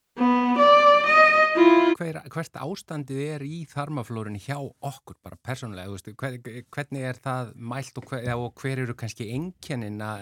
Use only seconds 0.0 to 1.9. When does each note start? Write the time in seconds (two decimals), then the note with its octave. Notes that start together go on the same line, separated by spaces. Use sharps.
0.18 B3
0.58 D5
1.06 D#5
1.55 E4 F4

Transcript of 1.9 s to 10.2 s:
hver, hvert ástandið er í þarmaflórunni hjá okkur bara persónulega, þú veist, hver, hvernig er það mælt og hver, og hver eru kannski engjannina